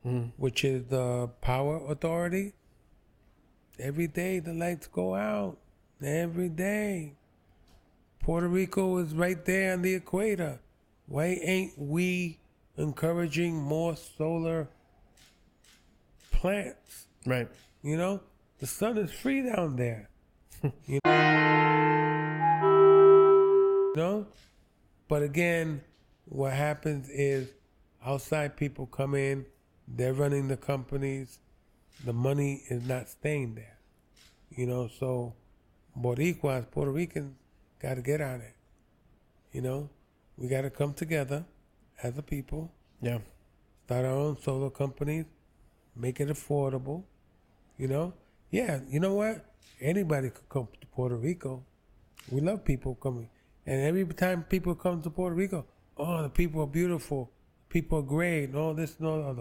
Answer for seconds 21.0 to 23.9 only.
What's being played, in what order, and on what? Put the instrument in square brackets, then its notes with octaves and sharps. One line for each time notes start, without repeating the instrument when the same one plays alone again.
[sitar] D#3 F4 [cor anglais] F#5
[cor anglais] A4
[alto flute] G#5
[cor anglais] E4 [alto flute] G4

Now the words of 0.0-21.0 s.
which is the power authority. Every day the lights go out. Every day. Puerto Rico is right there on the equator. Why ain't we encouraging more solar plants? Right. You know, the sun is free down there. you